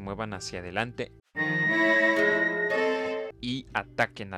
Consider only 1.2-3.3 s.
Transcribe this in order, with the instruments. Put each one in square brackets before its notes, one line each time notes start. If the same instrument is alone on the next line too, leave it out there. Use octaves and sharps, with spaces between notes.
[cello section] D#3 F3 [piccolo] A#6
[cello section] A3 E4 C#5
[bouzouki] F3 G#3
[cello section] C4 A4 [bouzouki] C#5 D#5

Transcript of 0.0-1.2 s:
muevan hacia adelante